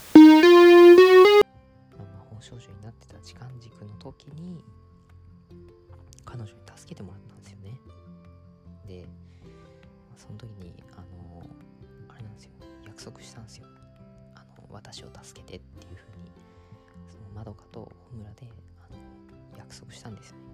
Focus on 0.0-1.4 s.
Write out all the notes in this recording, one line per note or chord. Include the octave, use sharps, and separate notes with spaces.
D#4
F4
F#4
G#4